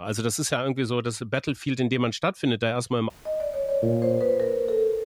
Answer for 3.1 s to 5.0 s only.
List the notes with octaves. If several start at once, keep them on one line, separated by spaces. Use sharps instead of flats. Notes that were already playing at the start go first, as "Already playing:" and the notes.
D#5
D5
C#5
C#5
A#2 D5
C5
B4
A#4
A4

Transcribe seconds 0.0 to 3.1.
Also das ist ja irgendwie so das Battlefield, in dem man stattfindet, da erstmal im